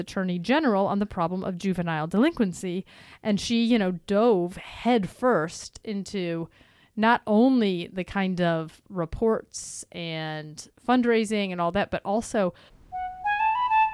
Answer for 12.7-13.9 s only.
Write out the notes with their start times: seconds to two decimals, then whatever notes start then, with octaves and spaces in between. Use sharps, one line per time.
12.92 F#5
13.24 G#5
13.40 A5
13.55 B5
13.70 A5